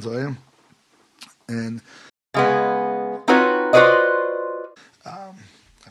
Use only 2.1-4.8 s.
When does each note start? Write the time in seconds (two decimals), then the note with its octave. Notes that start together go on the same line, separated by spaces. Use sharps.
2.34 C#3 G#3 B3
3.28 C4 D#4 F4 F#4 B4 C#5
3.73 F4 F#4 B4 C5 D5 D#5